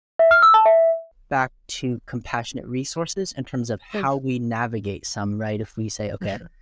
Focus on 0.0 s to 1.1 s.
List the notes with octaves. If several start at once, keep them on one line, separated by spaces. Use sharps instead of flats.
E5
F6
E6
A5
E5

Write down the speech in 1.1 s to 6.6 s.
back to compassionate resources in terms of how we navigate some, right? If we say, okay,